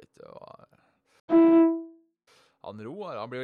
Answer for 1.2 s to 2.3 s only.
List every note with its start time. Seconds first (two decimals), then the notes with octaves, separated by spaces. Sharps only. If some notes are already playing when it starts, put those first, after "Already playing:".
1.30 E4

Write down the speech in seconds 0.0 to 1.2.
vet du. Og